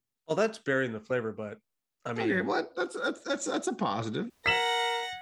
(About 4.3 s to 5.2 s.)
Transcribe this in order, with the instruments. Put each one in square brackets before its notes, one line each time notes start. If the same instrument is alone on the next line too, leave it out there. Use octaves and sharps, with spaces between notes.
[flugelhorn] A#4 [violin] F#5 A#6 [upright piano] B6 E7 F#7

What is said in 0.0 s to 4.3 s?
Well, that's burying the flavor, but I mean, okay, what? That's that's that's that's a positive.